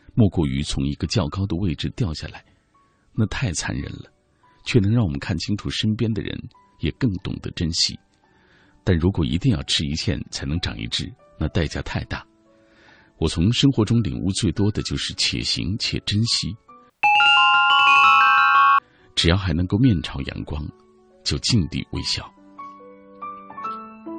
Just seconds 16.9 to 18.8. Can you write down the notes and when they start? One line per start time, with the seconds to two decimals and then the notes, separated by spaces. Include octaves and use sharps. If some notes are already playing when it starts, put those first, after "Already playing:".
17.03 G#5 E7
17.15 F7
17.20 F6
17.26 F7
17.37 C6
17.54 F6
17.70 C#6 F#7
17.79 E7
17.87 C#6 D#7
17.96 E7
18.04 E6
18.21 G6
18.38 F6
18.55 C#6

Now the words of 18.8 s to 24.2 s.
只要还能够面朝阳光，就尽地微笑。